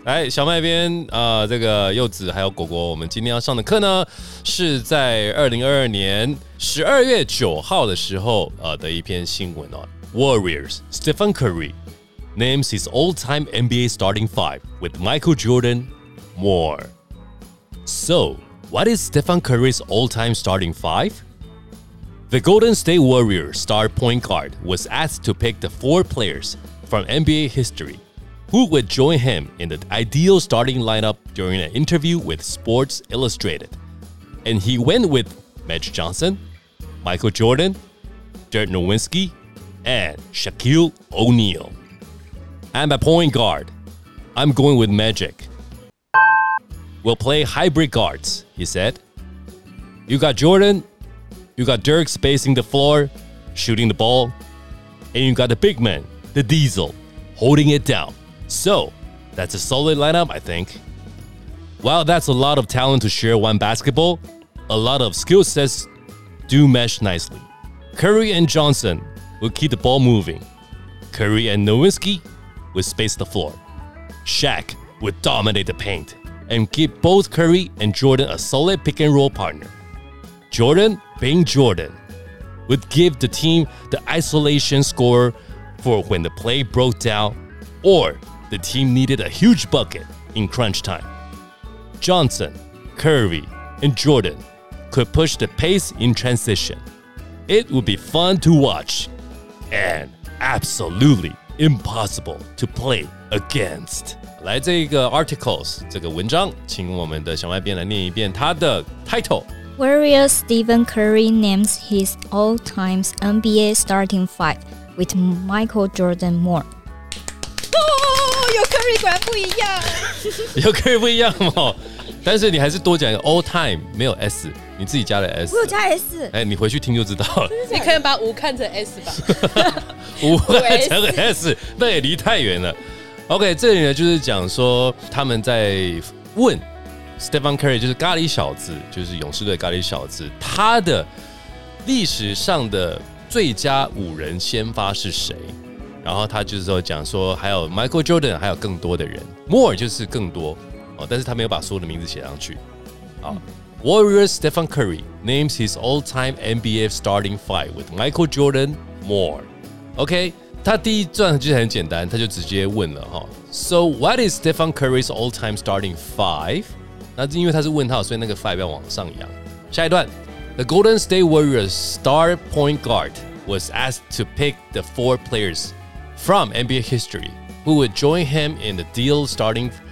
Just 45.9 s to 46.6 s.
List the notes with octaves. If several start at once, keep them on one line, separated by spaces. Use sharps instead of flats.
A5 C6 G6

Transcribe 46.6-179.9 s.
We'll play hybrid guards, he said. You got Jordan, you got Dirk spacing the floor, shooting the ball, and you got the big man, the Diesel, holding it down. So, that's a solid lineup, I think. While that's a lot of talent to share one basketball, a lot of skill sets do mesh nicely. Curry and Johnson will keep the ball moving. Curry and Nowinski will space the floor. Shaq would dominate the paint and give both Curry and Jordan a solid pick and roll partner. Jordan, being Jordan, would give the team the isolation score for when the play broke down or the team needed a huge bucket in crunch time. Johnson, Curry, and Jordan could push the pace in transition. It would be fun to watch and absolutely impossible to play against. 来，这个 articles 这个文章，请我们的小麦编来念一遍它的 title。Warriors Stephen Curry names his all-time NBA starting five with Michael Jordan more. 哦，有 Curry 果然不一样。有可 以不一样哦，但是你还是多讲一个 all time，没有 s，你自己加了 s 我。有加 S，哎，你回去听就知道了。你可能把五看成 S 吧。五换成 S，那也离太远了。OK，这里呢就是讲说他们在 问 Stephen Curry，就是咖喱小子，就是勇士队咖喱小子，他的 历史上的最佳五人先发是谁？然后他就是说讲说还有 Michael Jordan，还有更多的人，more 就是更多 哦，但是他没有把所有的名字写上去。好，Warriors Stephen Curry names his all-time NBA starting five with Michael Jordan more。OK，他第一段就是很简单，他就直接问了哈。So what is Stephen Curry's all-time starting five？那因为他是问号，所以那个 five 要往上扬。下一段，The Golden State Warriors star point guard was asked to pick the four players from NBA history who would join him in the deal starting